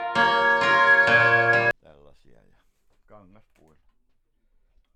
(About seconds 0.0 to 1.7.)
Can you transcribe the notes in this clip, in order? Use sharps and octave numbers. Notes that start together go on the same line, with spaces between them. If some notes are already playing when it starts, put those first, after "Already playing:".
Already playing: F4 A#4
A#3 C#5
F4 A#4
A#2
G3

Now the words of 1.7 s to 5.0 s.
tällaisia ja kangaspuilla.